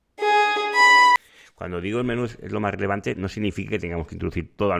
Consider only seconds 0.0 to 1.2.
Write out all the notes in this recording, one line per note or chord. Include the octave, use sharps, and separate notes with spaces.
G#4
B5